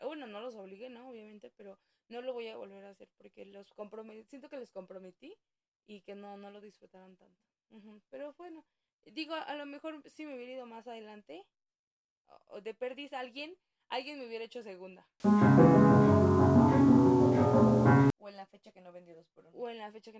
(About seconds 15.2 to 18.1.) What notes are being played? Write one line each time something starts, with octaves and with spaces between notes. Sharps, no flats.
G#3
C#3
E3
G#3
C#3
F#2
F#3
C#3
B1
C#4
B2
F#3
E1
E1
D2
E1
C#3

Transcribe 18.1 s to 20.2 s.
O en la fecha que no vendió 2 por 1 O en la fecha que